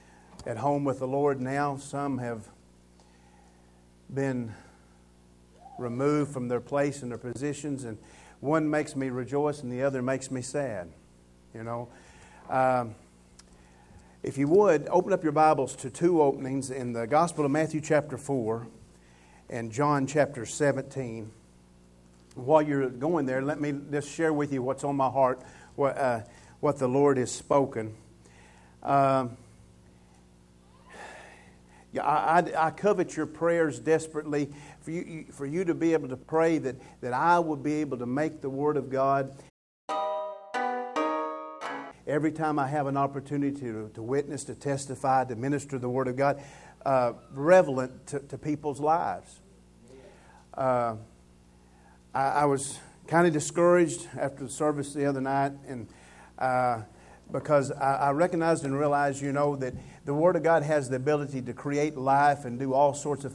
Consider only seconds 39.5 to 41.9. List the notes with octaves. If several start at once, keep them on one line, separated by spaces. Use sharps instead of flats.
G3 D#5
B3 G4
D#4 G#4 A#4 C#5
C#3 E3 F3 A3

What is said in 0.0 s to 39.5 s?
at home with the Lord now. Some have been removed from their place and their positions, and one makes me rejoice and the other makes me sad. You know. Um, if you would, open up your Bibles to two openings in the Gospel of Matthew, chapter 4, and John, chapter 17. While you're going there, let me just share with you what's on my heart, what, uh, what the Lord has spoken. Um, yeah, I, I, I, covet your prayers desperately for you, for you to be able to pray that, that I will be able to make the Word of God